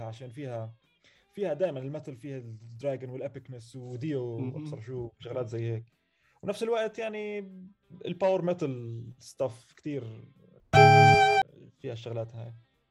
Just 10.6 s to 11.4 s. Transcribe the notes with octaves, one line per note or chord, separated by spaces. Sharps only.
A2 D3 G#4 E5 G5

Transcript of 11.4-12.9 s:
فيها الشغلات هاي